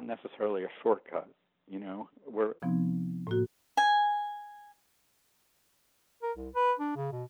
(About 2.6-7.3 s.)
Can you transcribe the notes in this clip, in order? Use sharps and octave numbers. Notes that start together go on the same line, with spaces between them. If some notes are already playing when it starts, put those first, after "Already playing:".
C3 F3 B3 C4 D#4
A2 A#3 F#4
G#5
A#4
C2
B4
D4
C#3
B2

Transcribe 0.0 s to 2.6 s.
necessarily a shortcut. You know, we're,